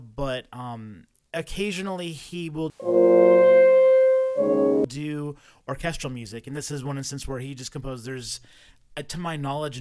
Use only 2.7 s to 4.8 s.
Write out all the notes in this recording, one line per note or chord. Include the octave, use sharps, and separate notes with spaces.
A#2 F#3 A#3 C5
D#2 C#3 G#3 D#4 C#5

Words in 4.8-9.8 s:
do orchestral music, and this is one instance where he just composed. There's uh, to my knowledge,